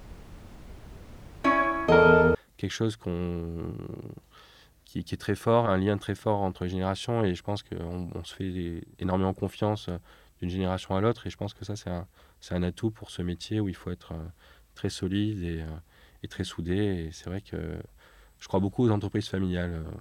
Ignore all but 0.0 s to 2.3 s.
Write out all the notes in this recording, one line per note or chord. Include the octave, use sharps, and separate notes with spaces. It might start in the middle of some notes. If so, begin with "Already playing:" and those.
C#4 E4 C#5
E2 A4 A#4 D#5